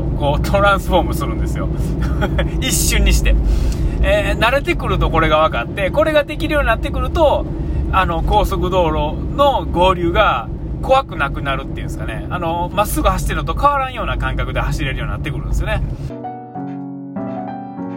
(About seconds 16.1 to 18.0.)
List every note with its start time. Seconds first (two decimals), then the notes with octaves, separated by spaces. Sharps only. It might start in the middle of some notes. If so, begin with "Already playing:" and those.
Already playing: B2 A#3 D4 E5
16.24 F#5
16.55 C#3 F#3 C#4 F#5
17.16 B2 G3 C#4 E5
17.27 E5
17.37 F#5
17.48 G5
17.77 A#2 F#3 C#4